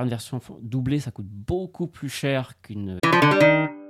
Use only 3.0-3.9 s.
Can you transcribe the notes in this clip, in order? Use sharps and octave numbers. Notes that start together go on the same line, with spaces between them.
E3
F3
D3
G3
D#3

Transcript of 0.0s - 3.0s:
une version doublée, ça coûte beaucoup plus cher qu'une